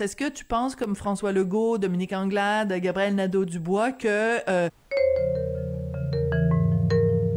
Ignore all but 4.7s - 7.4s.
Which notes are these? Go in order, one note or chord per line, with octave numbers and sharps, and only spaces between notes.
C#5
E2 C5
C#3 F3 C5
E2 A#4
C#3 F3
E2
C#3 E3
E2 A#4
C#3 E3
G#2
F3
G#2 A#4
F3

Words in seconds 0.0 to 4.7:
Est-ce que tu penses comme François Legault, Dominique Anglade, Gabriel Nadeau-Dubois que